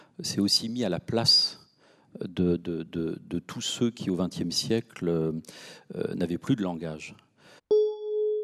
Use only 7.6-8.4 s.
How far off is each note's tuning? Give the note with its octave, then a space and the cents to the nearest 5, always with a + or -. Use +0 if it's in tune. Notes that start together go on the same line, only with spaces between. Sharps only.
G#4 +40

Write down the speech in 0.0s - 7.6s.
s'est aussi mis à la place de, tous ceux qui, au XXe siècle, euh, n'avaient plus de langage euh,